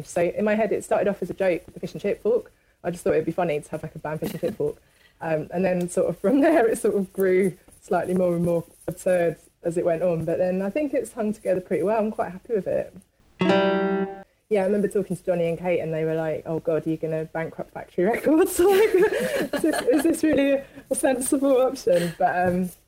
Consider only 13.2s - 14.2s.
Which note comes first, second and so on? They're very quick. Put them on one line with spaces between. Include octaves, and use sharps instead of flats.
F#3 E4 G3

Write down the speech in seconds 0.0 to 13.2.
So in my head, it started off as a joke, the fish and chip fork. I just thought it'd be funny to have like a band fish and chip fork, um, and then sort of from there, it sort of grew slightly more and more absurd as it went on. But then I think it's hung together pretty well. I'm quite happy with it.